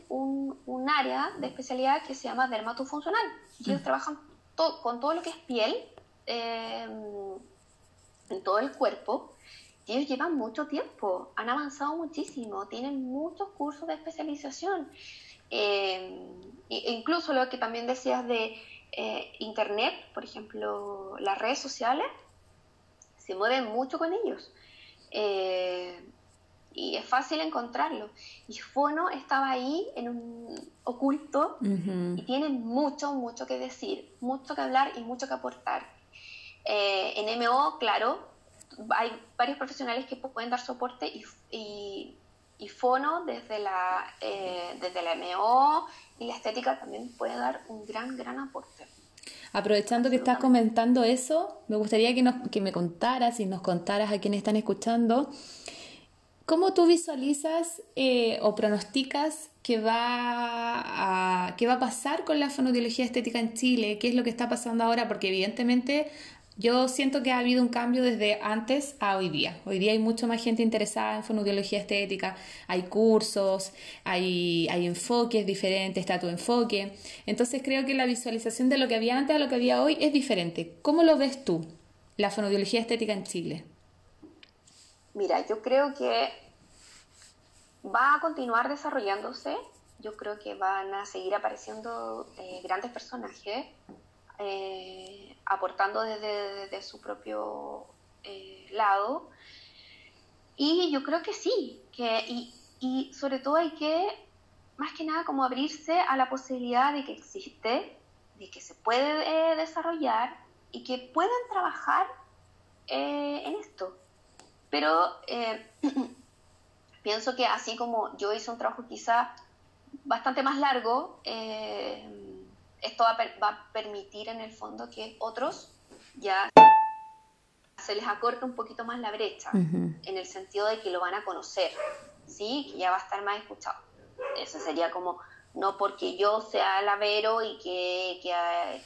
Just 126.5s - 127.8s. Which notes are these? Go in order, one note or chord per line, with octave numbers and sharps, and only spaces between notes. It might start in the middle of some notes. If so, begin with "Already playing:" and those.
A5